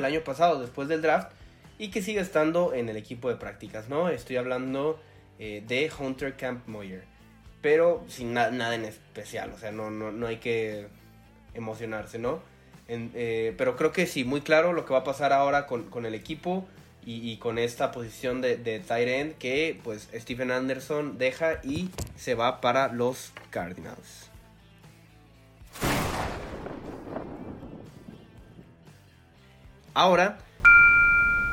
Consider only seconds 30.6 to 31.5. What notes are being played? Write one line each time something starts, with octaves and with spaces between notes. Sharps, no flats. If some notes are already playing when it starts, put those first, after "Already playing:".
F6 D7